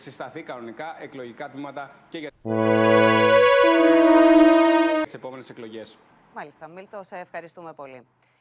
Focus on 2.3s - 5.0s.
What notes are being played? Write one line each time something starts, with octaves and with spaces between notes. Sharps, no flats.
A2 B4 C#5
D#4 E4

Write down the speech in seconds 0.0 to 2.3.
συσταθεί κανονικά εκλογικά τμήματα και για